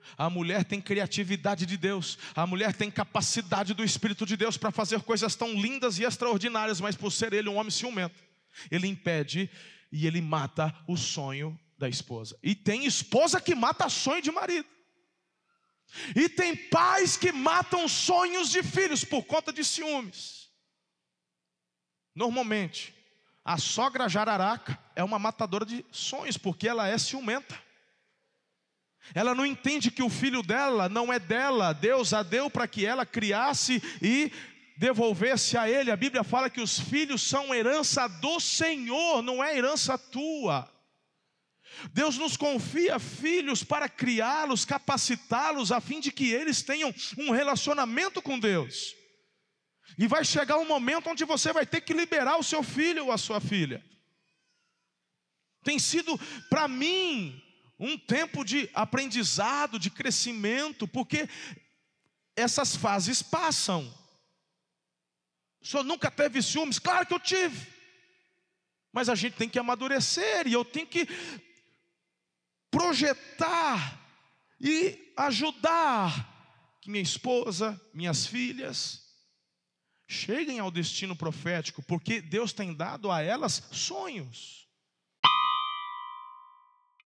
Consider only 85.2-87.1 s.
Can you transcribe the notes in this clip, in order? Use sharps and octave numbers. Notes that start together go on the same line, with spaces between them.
B5 C6 D6 D#6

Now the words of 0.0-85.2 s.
A mulher tem criatividade de Deus, a mulher tem capacidade do Espírito de Deus para fazer coisas tão lindas e extraordinárias, mas por ser ele um homem ciumento, ele impede e ele mata o sonho da esposa. E tem esposa que mata sonho de marido. E tem pais que matam sonhos de filhos por conta de ciúmes. Normalmente, a sogra jararaca é uma matadora de sonhos, porque ela é ciumenta. Ela não entende que o filho dela não é dela, Deus a deu para que ela criasse e devolvesse a ele. A Bíblia fala que os filhos são herança do Senhor, não é herança tua. Deus nos confia filhos para criá-los, capacitá-los, a fim de que eles tenham um relacionamento com Deus. E vai chegar um momento onde você vai ter que liberar o seu filho ou a sua filha. Tem sido para mim um tempo de aprendizado, de crescimento, porque essas fases passam. O senhor nunca teve ciúmes? Claro que eu tive. Mas a gente tem que amadurecer e eu tenho que projetar e ajudar que minha esposa, minhas filhas, cheguem ao destino profético, porque Deus tem dado a elas sonhos.